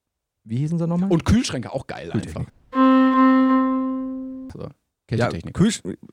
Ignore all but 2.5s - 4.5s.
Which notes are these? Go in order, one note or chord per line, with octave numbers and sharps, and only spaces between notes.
C4
C4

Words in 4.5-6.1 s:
So. Ja, Kältetechniker. Kühlsch